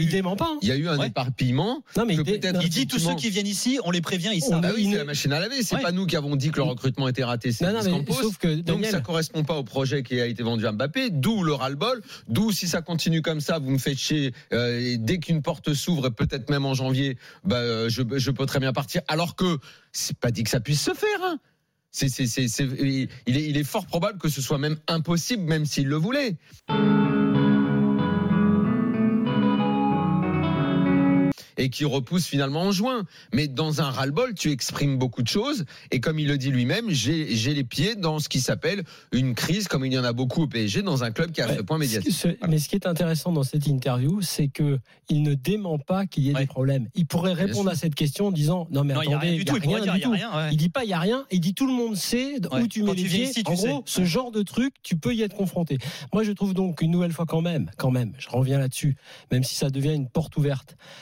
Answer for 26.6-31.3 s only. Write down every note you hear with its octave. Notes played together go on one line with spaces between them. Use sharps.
D#2 C#3 G#3 A4
D#2 C#3 G#3
C#2 C#3 G#3 B4
C#2 C#3 G#3
F#2 E3 G#3 B4
F#2 E3 G#3
C#2 B2 A3
C#2 B2 A3
C#2 C#3 G#3 B4
B4
C#2 C#3 G#3 G#4
F#2 D#3 F#3
F#2 D#3 F#3 F#4
F#4
E4
D#2 C#3 F#3
D#2 C#3 F#3 C#4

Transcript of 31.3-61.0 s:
et qu'il repousse finalement en juin. Mais dans un ras-le-bol, tu exprimes beaucoup de choses, et comme il le dit lui-même, j'ai, j'ai les pieds dans ce qui s'appelle une crise, comme il y en a beaucoup au PSG, dans un club qui a Ouais, ce point médiatique. ce- Mais ce qui est intéressant dans cette interview, c'est que il ne dément pas qu'il y ait Ouais. des problèmes. Il pourrait répondre à cette question en disant non mais Non, il y a attendez, rien du tout. Il il dit pas il y a rien, il dit tout le monde sait Ouais. où tu mets tu les viens pieds. ici, tu en sais. gros, ce genre de truc, tu peux y être confronté. Moi, je trouve donc une nouvelle fois quand même, quand même, je reviens là-dessus, même si ça devient une porte ouverte.